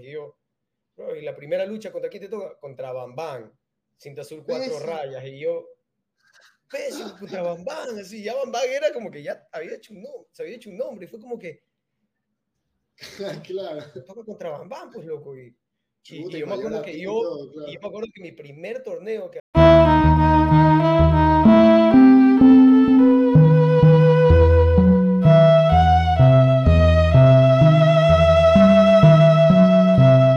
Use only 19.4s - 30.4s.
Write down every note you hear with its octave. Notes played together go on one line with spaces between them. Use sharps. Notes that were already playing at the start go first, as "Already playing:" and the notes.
D#2 E4
D#4
D#2
D#4
D#3 D#4
E4
D#2
D#4
A3 E4
C4 G4
C4 A4
A4
C4
B4
D#3
D#3
E2
F#3
D#3 E5
E2 F#5
C3 E5
E2 D#5
C3 E5
D#3
E2
G3
D#3
F#3
C3 E5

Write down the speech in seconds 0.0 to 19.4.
Y yo, y la primera lucha, ¿contra quién te toca? Contra Bambán. Cinta azul, cuatro rayas. Y yo, pésimo, contra Bambán. Así, ya Bambán era como que ya había hecho un nombre, se había hecho un nombre. Y fue como que. claro. Toca contra Bambán, pues loco. Y, y, yo me acuerdo que yo, y yo me acuerdo que mi primer torneo que